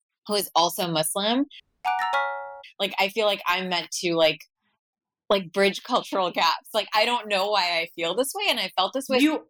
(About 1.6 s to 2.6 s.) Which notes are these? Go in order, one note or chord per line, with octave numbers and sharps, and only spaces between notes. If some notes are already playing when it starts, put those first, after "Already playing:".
F#5 G#5 A#5 D6 F#6 D7
A#5 E6 A6 A#6
C#5 G#5 C#6 F6 B6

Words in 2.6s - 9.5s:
Like I feel like I'm meant to like like bridge cultural gaps. Like I don't know why I feel this way and I felt this way you